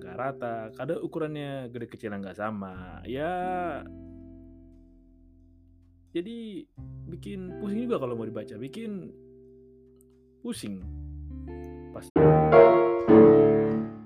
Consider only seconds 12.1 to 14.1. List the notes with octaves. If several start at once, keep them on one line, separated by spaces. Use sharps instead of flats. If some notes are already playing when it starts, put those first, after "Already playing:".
D#2 D#3
F4 A#4 C#5 E5 F5
D2 A2 A3